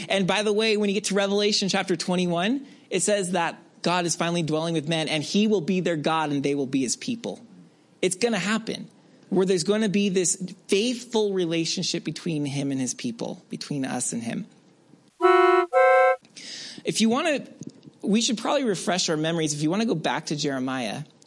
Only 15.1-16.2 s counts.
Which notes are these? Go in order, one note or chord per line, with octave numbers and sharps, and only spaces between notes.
F4 F#4 B5 E6
B4 C5 F#5 E6